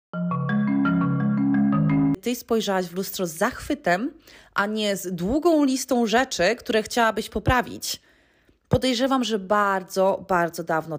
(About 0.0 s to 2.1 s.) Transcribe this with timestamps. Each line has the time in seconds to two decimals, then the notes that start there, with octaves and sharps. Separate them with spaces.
0.14 F3
0.31 C#3
0.49 G#3
0.67 C#4
0.85 F3
1.01 C#3
1.20 G#3
1.38 C#4
1.54 G#3
1.73 D#3
1.89 C#4